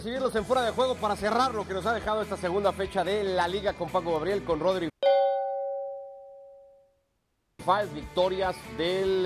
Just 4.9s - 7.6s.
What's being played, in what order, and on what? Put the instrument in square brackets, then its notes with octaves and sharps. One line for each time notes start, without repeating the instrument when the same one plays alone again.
[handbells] C#5 G5